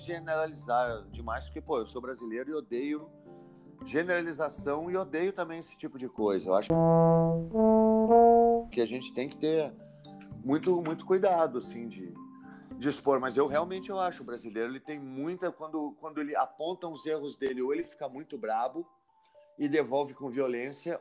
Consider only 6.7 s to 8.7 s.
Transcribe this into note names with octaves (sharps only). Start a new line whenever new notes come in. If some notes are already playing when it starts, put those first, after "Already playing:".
Already playing: E3
A3
A#3